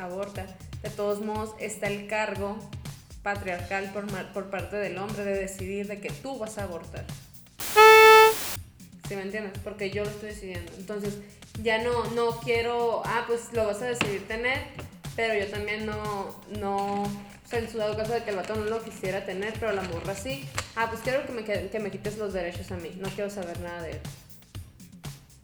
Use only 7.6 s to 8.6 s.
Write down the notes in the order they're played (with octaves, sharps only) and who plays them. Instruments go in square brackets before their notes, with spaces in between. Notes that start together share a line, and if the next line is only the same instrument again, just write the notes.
[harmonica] A4